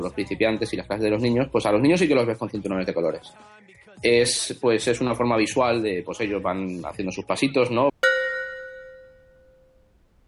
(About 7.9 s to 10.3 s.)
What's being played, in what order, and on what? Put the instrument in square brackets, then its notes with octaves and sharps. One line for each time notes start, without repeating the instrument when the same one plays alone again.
[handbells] C5 F6 F#6 A#6